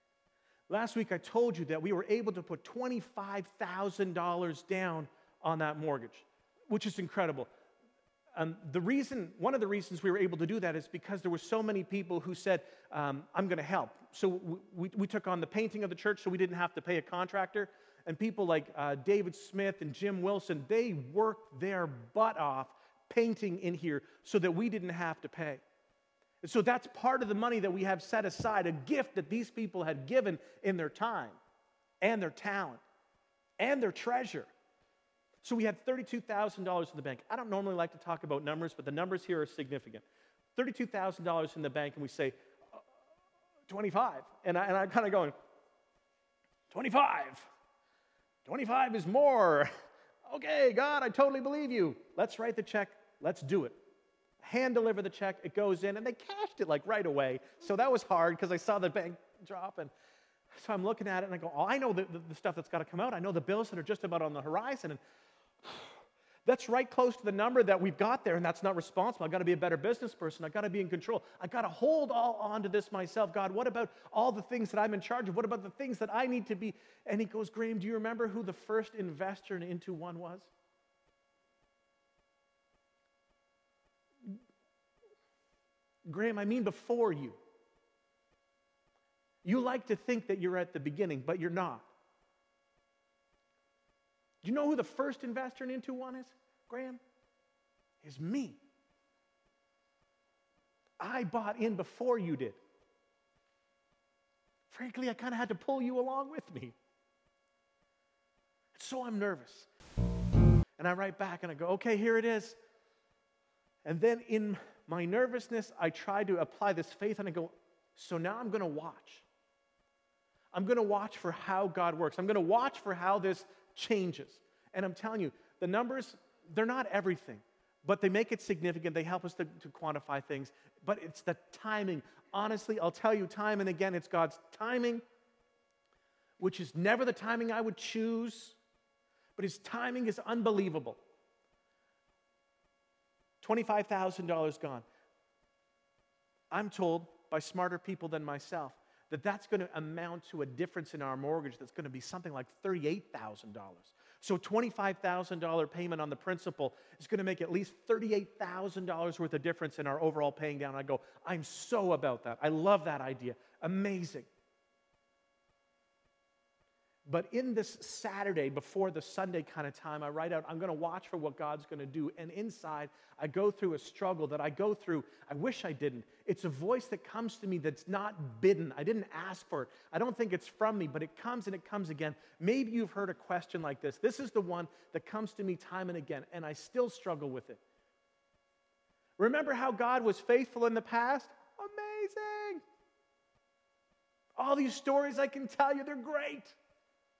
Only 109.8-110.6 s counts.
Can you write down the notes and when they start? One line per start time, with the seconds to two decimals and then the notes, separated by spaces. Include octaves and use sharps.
109.98 A#1
110.33 G#1 D2 F3